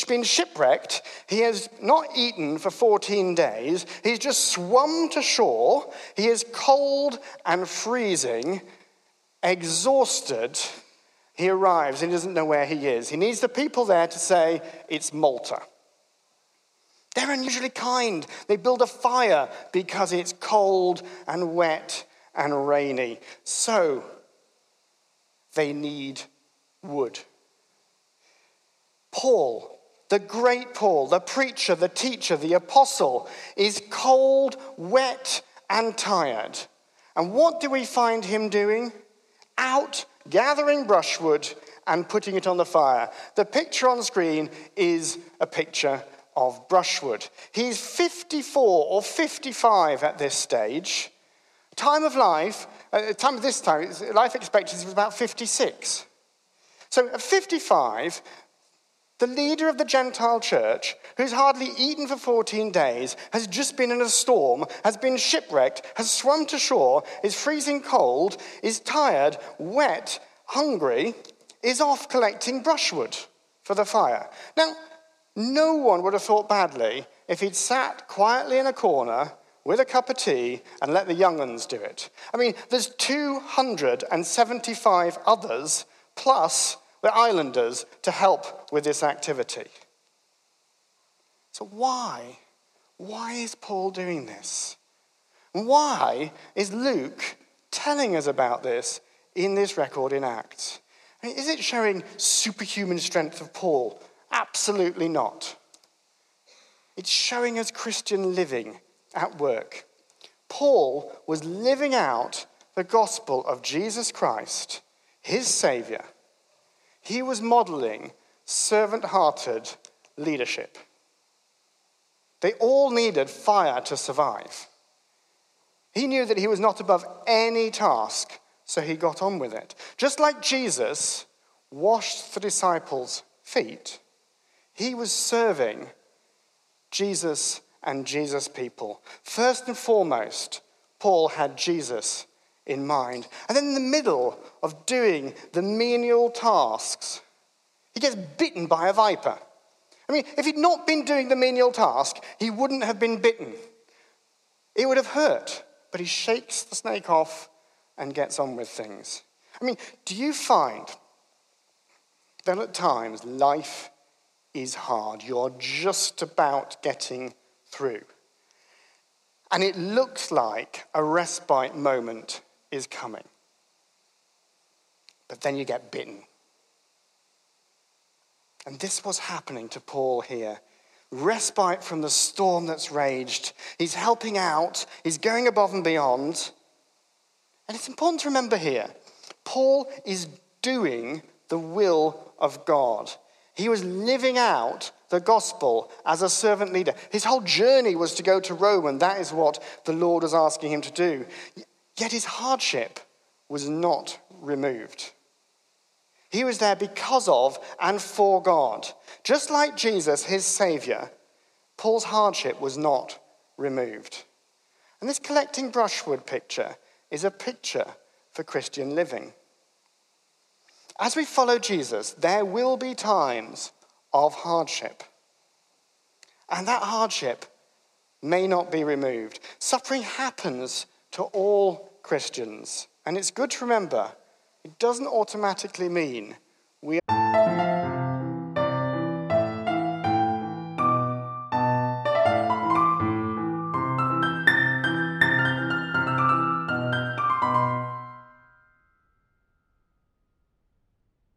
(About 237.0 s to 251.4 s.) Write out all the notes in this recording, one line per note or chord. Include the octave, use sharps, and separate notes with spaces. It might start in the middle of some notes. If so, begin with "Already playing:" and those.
A2 A5
E5
F3
F5
C3
E3
C3 D5
E3
A2 E5
E3 F5
A2 G5
E3
B2 D6
B2 A5
D5
E5
A2 F5
B5
E3
C6
D6
A2
E3
C3 C6
E6
E3
G6
C3 A6
E3 G6
C3 A6
F6
G6
E3
F6
C3 F6
E6
D6
E3 E6
B2 F6
G6
D6
C6
B2 B5
C6